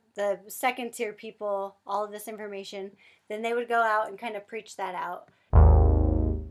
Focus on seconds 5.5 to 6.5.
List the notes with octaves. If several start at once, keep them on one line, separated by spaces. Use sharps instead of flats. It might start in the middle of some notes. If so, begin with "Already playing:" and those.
G#1 D#2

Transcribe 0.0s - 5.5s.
the second tier people all of this information. Then they would go out and kind of preach that out.